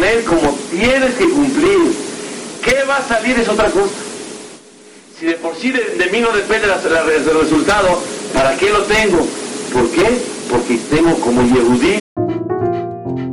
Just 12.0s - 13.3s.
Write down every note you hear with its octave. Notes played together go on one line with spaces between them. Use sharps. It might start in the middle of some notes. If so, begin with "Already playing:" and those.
A#2 F3 D#4 F4
E4 F#4
F#4 G#4
A#2 F3 F4 G4
F2 C3 F3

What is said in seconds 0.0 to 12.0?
él como tienes que cumplir. ¿Qué va a salir es otra cosa? Si de por sí de, de mí no depende la- la- el resultado, ¿para qué lo tengo? ¿Por qué? Porque tengo como Yehudí,